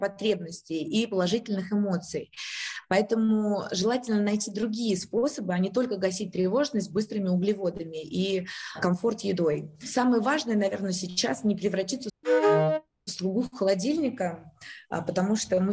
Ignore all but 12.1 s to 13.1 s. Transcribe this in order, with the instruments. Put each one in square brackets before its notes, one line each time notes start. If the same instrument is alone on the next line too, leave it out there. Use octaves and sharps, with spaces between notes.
[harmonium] D#4 [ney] B4
[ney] G#4
[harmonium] D#3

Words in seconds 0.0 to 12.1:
потребностей и положительных эмоций. Поэтому желательно найти другие способы, а не только гасить тревожность быстрыми углеводами и комфорт едой. Самое важное, наверное, сейчас не превратиться